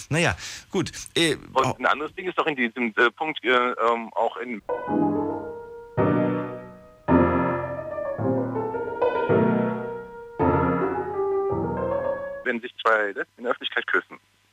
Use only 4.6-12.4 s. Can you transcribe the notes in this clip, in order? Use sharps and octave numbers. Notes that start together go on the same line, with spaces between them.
B4
G2 E3 G#3 G#4
G#4
A4
A#4
B2 F#3 A#3 D4 D#5
F2 C3 F3 A#3 D5
D5
D#5
D5
C#5
A#2 G3 C4 C5
B4
A4
A#4
A#4
B4
A#4
B2 F#3 A3
F2 C#3 F3 A4
A#4
F#4
G#4
G4
G4
E2 B2 F#3 G#4
A#4
C5
C#5
C5
C#5